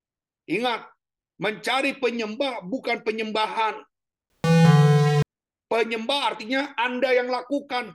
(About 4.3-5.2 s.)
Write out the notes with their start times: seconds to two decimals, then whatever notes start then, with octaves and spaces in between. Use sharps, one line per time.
4.44 E3
4.65 D3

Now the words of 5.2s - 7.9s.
Penyembah artinya Anda yang lakukan.